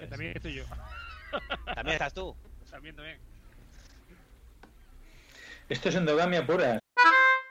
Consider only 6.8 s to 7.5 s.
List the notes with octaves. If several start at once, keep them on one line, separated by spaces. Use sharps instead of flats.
B4
E4
C5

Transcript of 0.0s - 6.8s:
Que es. también estoy yo. También estás tú. También, también. Esto es endogamia pura, Y,